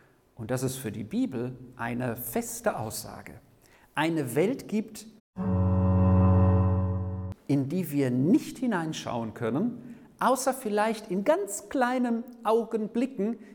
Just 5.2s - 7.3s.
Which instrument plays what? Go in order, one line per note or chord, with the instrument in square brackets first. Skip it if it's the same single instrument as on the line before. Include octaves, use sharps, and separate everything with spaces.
[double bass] F#2 A2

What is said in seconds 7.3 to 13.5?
in die wir nicht hineinschauen können, außer vielleicht in ganz kleinen Augenblicken,